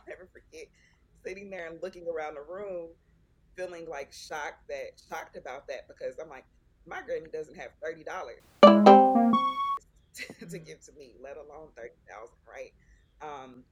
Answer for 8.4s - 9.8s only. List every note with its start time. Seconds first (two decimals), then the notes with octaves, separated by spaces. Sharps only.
8.63 G#3 E4 D5
8.86 G3 C4
9.15 A#3
9.33 C#6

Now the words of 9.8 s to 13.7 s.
to, mm-hmm. to give to me, let alone 30,000, right? Um,